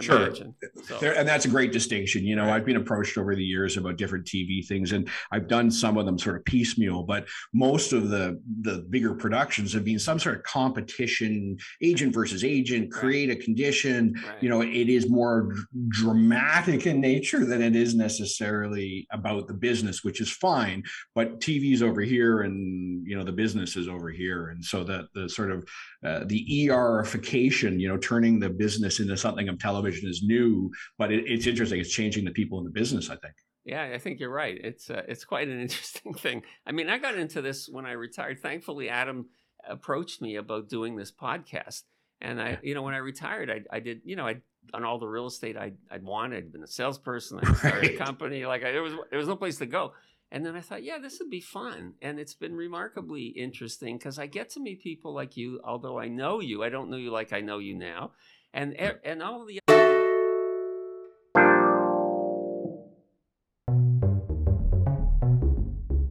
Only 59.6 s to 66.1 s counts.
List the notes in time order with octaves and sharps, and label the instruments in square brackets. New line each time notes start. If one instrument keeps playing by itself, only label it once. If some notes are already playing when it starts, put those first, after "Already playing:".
[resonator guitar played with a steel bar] F#4 A4 D#5 E5
[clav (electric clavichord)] A#2 F3 G3 D4
[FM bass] B2
G2
D#2
G2
D1
F#2
C#3
D1
B2
C#2
G1
C#2